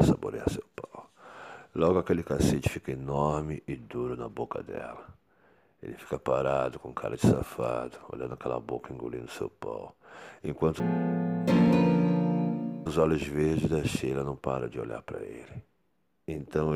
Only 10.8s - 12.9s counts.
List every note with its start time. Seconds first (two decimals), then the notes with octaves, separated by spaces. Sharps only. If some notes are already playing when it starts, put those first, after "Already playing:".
Already playing: A2 F3 G#3 B3
11.47 D3 F3 A#3 C#4 C5
11.73 B4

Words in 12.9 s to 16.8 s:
os olhos verdes da Sheila não param de olhar para ele. Então